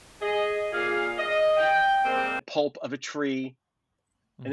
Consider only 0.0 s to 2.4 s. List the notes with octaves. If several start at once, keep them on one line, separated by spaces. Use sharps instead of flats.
G#4 D#5
A#2 G#4 F5
D#5
G5
G3 G#3 A#3 C4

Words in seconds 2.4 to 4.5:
pulp of a tree and